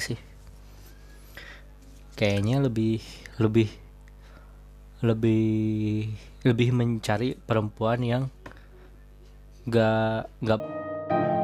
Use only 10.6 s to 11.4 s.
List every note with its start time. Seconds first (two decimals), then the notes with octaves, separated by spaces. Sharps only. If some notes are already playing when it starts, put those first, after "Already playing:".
Already playing: G2 D#3 A#3 D4 D#5
11.10 A2 F3 A3 D#5 G5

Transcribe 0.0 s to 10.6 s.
sih. Kayaknya lebih lebih lebih lebih mencari perempuan yang nggak nggak